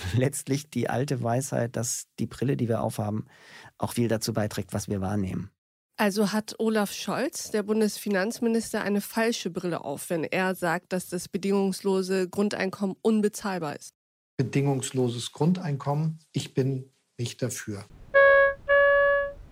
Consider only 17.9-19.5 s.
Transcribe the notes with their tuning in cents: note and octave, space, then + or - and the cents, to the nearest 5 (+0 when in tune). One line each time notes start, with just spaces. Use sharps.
C#5 -5
C#5 +35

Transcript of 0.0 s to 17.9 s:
letztlich die alte Weisheit, dass die Brille, die wir aufhaben, auch viel dazu beiträgt, was wir wahrnehmen. Also hat Olaf Scholz, der Bundesfinanzminister, eine falsche Brille auf, wenn er sagt, dass das bedingungslose Grundeinkommen unbezahlbar ist. Bedingungsloses Grundeinkommen, ich bin nicht dafür.